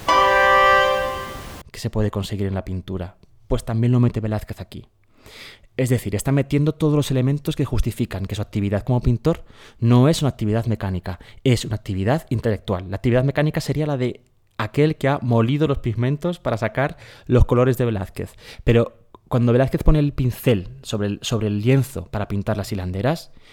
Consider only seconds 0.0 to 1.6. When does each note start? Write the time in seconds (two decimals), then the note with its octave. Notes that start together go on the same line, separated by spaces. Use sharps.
0.08 G4 C5 D5 B5